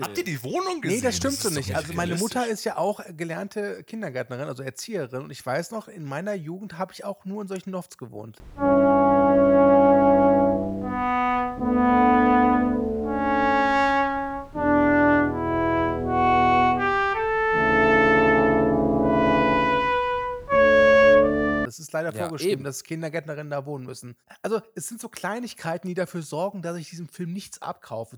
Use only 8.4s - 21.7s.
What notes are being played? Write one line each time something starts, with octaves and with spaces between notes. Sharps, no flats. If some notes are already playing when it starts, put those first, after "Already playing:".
G2 E3 C#4
B3
D2 D3 B3
C#4
E2 B2 D4
E4
F#4
G4
A4
D2 C#3 E3
B4
D2 D3 C#5
D5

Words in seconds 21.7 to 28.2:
Das ist leider Ja, vorgeschrieben, eben. dass Kindergärtnerinnen da wohnen müssen. Also es sind so Kleinigkeiten, die dafür sorgen, dass ich diesem Film nichts abkaufe.